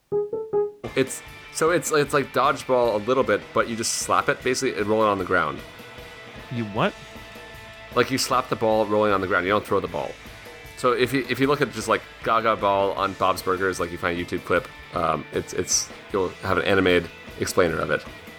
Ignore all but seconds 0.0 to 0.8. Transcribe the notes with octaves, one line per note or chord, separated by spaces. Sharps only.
G#4
A4
G#4